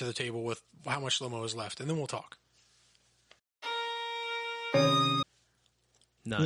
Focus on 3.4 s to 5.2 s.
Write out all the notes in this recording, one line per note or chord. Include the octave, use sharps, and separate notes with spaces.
A#4
C3 D#3 C#4 C#5 D#6